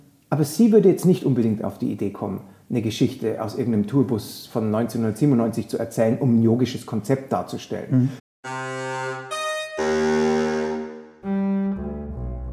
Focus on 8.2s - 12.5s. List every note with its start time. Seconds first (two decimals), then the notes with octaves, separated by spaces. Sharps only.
8.45 C3
9.32 D#5
9.78 D#2
11.24 G3
11.76 D2
12.13 B1